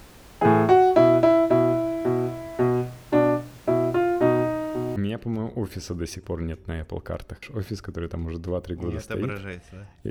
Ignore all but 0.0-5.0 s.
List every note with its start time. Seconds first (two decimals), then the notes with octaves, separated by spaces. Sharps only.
0.41 A2 E3 G#4
0.69 F#4
0.96 B2 E4
1.23 E4
1.50 B2 E4
2.05 B2
2.59 B2
3.12 B2 D4
3.67 B2 E4
3.94 F4
4.21 B2 D#4
4.75 B2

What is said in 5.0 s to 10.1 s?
меня, по-моему, офиса до сих пор нет на Apple картах. Офис, который там уже 2-3 года не стоит. отображается, да?